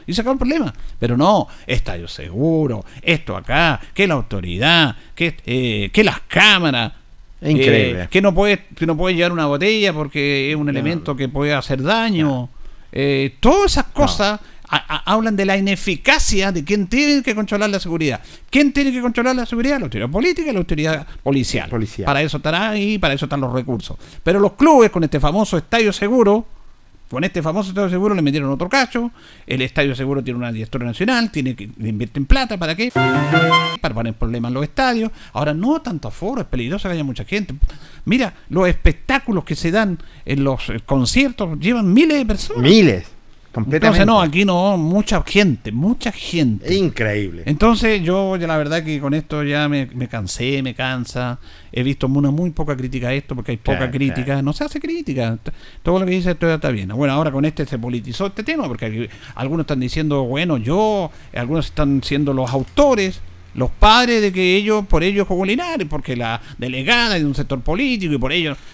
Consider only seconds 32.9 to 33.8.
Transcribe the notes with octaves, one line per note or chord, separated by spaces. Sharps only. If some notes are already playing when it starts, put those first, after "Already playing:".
C3 F5
D3
E3 F5
C6